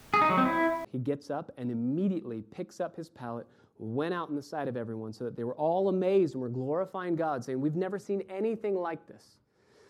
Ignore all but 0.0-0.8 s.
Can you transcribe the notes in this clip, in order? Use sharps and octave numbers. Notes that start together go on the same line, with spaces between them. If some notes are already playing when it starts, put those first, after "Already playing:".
G#4
D#4
F#3
C4
E4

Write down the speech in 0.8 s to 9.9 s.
He gets up and immediately picks up his pallet, went out in the sight of everyone, so that they were all amazed and were glorifying God, saying, We've never seen anything like this.